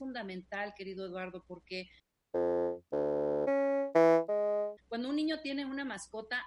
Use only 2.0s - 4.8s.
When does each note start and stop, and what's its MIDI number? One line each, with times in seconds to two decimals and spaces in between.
2.34 2.72 41
2.92 3.46 38
3.47 3.85 61
3.95 4.18 52
4.29 4.69 56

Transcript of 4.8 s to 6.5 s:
cuando un niño tiene una mascota,